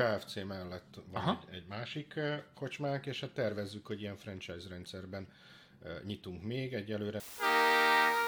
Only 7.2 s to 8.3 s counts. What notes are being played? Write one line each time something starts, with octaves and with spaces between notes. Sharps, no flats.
A#3 D#4 G4 A#4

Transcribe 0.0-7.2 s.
a KFC mellett van egy, egy másik kocsmánk, és hát tervezzük, hogy ilyen franchise rendszerben nyitunk még. Egyelőre